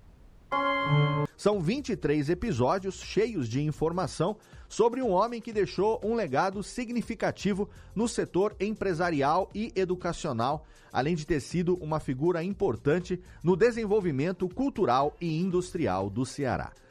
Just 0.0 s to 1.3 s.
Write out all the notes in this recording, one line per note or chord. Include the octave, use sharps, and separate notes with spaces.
C#4 C6
D3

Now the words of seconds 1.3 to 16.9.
São 23 episódios cheios de informação sobre um homem que deixou um legado significativo no setor empresarial e educacional, além de ter sido uma figura importante no desenvolvimento cultural e industrial do Ceará.